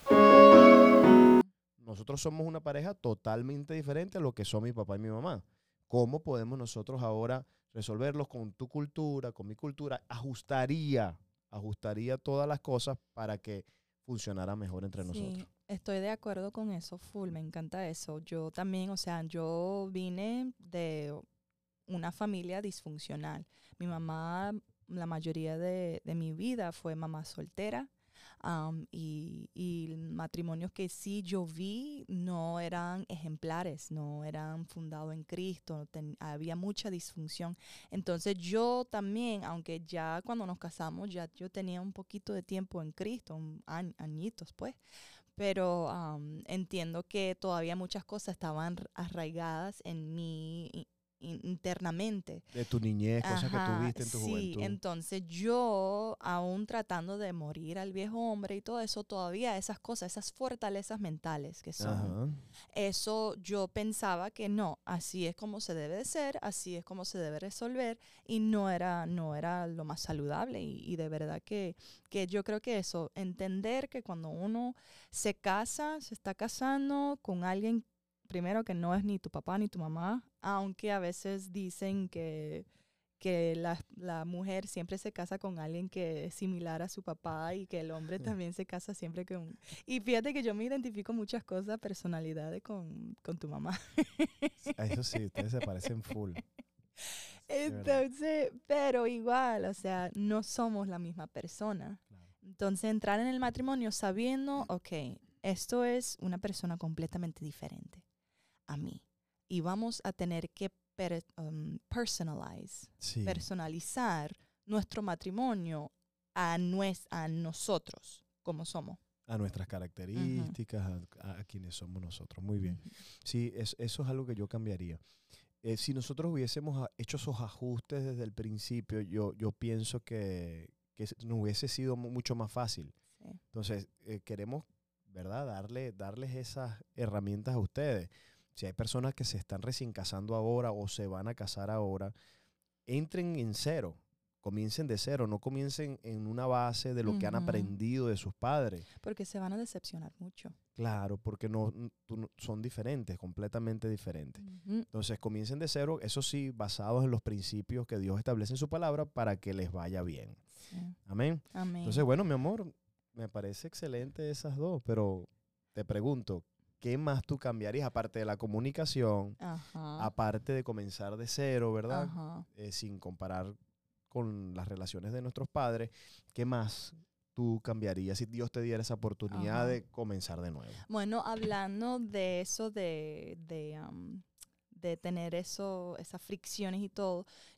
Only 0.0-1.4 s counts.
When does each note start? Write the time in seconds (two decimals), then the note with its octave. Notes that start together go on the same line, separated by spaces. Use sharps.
0.10 G#3 C#4 C#5
0.31 G#3 C#4
0.52 B3 E4
1.03 F#3 B3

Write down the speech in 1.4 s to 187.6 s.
Nosotros somos una pareja totalmente diferente a lo que son mi papá y mi mamá. ¿Cómo podemos nosotros ahora resolverlos con tu cultura, con mi cultura? Ajustaría, ajustaría todas las cosas para que funcionara mejor entre nosotros. Estoy de acuerdo con eso, full, me encanta eso. Yo también, o sea, yo vine de una familia disfuncional. Mi mamá, la mayoría de, de mi vida fue mamá soltera. Y, y matrimonios que sí yo vi no eran ejemplares, no eran fundados en Cristo, ten- había mucha disfunción. Entonces yo también, aunque ya cuando nos casamos, ya yo tenía un poquito de tiempo en Cristo, añ- añitos pues, pero entiendo que todavía muchas cosas estaban arraigadas en mí i- in- internamente. De tu niñez, cosas que tuviste en tu sí, juventud. entonces yo, aún tratando de morir al viejo hombre y todo eso, todavía esas cosas, esas fortalezas mentales que son, Ajá. eso yo pensaba que no, así es como se debe de ser, así es como se debe resolver y no era, no era lo más saludable y, y de verdad que, que yo creo que eso, entender que cuando uno se casa, se está casando con alguien primero que no es ni tu papá ni tu mamá, aunque a veces dicen que que la, la mujer siempre se casa con alguien que es similar a su papá y que el hombre también se casa siempre con... Y fíjate que yo me identifico muchas cosas, personalidades con, con tu mamá. Eso sí, ustedes se parecen full. Entonces, pero igual, o sea, no somos la misma persona. Claro. Entonces, entrar en el matrimonio sabiendo, ok, esto es una persona completamente diferente a mí. Y vamos a tener que per, um, personalize, Sí. personalizar nuestro matrimonio a, nues- a nosotros, como somos. a nuestras características, a, a quienes somos nosotros. Muy bien. Sí, es- eso es algo que yo cambiaría. Eh, si nosotros hubiésemos hecho esos ajustes desde el principio, yo, yo pienso que, que nos hubiese sido mu- mucho más fácil. Sí. Entonces, eh, queremos, ¿verdad?, Darle, darles esas herramientas a ustedes. Si hay personas que se están recién casando ahora o se van a casar ahora, entren en cero. Comiencen de cero, no comiencen en una base de lo que han aprendido de sus padres. Porque se van a decepcionar mucho. Claro, porque no, tú son diferentes, completamente diferentes. Entonces comiencen de cero, eso sí, basados en los principios que Dios establece en su palabra para que les vaya bien. Sí. Amén. Amén. Entonces, bueno, mi amor, me parece excelente esas dos, pero te pregunto, ¿qué más tú cambiarías aparte de la comunicación, Ajá. aparte de comenzar de cero, verdad? Ajá. Eh, sin comparar con las relaciones de nuestros padres, ¿qué más tú cambiarías si Dios te diera esa oportunidad Ajá. de comenzar de nuevo? Bueno, hablando de eso, de, de, um, de tener eso, esas fricciones y todo,